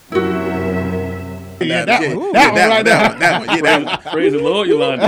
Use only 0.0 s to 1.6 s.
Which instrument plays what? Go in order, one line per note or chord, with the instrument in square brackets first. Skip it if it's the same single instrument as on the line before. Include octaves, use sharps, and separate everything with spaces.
[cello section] F#2 C3 E5 [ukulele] E4 F#4 [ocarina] A#4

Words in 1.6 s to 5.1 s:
yeah, that, that yeah, one. yeah, That one that right one that one that one yeah that one. Praise the Lord, Yolanda.